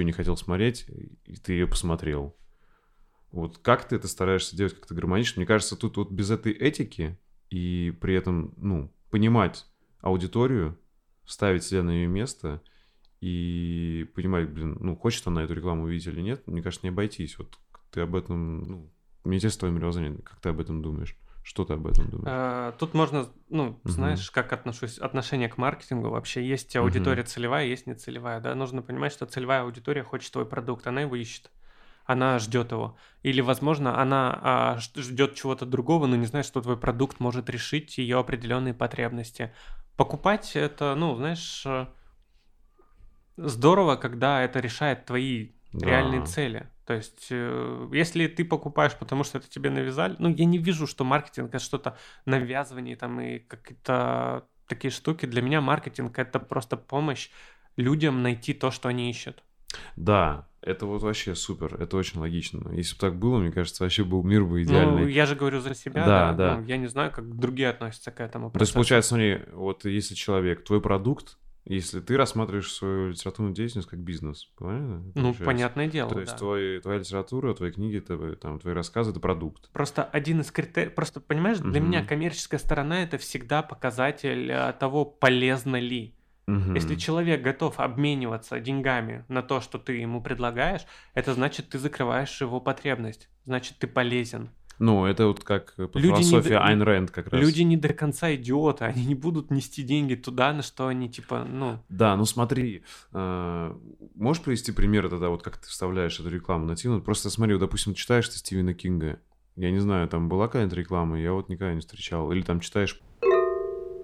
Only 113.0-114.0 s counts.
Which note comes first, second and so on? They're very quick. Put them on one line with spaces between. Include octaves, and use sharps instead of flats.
A#4 G4 F#4 E5 A4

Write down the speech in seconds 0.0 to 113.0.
не хотел смотреть, и ты ее посмотрел. Вот как ты это стараешься делать как-то гармонично? Мне кажется, тут вот без этой этики и при этом, ну, понимать аудиторию, ставить себя на ее место и понимать, блин, ну, хочет она эту рекламу увидеть или нет, мне кажется, не обойтись. Вот ты об этом, ну, мне интересно твое мировоззрение, как ты об этом думаешь? Что ты об этом думаешь? А, тут можно, ну, угу. знаешь, как отношусь, отношение к маркетингу вообще. Есть аудитория угу. целевая, есть нецелевая, да. Нужно понимать, что целевая аудитория хочет твой продукт, она его ищет она ждет его. Или, возможно, она а, ждет чего-то другого, но не знает, что твой продукт может решить ее определенные потребности. Покупать это, ну, знаешь, э, здорово, когда это решает твои да. реальные цели. То есть, э, если ты покупаешь, потому что это тебе навязали, ну, я не вижу, что маркетинг это что-то навязывание там и какие-то такие штуки. Для меня маркетинг это просто помощь людям найти то, что они ищут. Да, это вот вообще супер, это очень логично. Если бы так было, мне кажется, вообще был мир бы идеальный. Ну, я же говорю за себя, да. да. да. Ну, я не знаю, как другие относятся к этому. Процессу. То есть, получается, смотри, вот если человек, твой продукт, если ты рассматриваешь свою литературную деятельность как бизнес, понятно? Ну, понятное дело, То есть да. твой, твоя литература, твои книги, это, там, твои рассказы— это продукт. Просто один из критериев... Просто, понимаешь, для угу. меня коммерческая сторона— это всегда показатель э, того, полезно ли. Угу. Если человек готов обмениваться деньгами на то, что ты ему предлагаешь, это значит, ты закрываешь его потребность. Значит, ты полезен. Ну, это вот как по люди философии до... Айн Рэнд как раз. Люди не до конца идиоты, они не будут нести деньги туда, на что они типа, ну... Да, ну смотри, э, можешь привести пример тогда, вот как ты вставляешь эту рекламу на Тину? Просто смотри, вот, допустим, читаешь ты Стивена Кинга, Я не знаю, там была какая-нибудь реклама, я вот никогда не встречал. Или там читаешь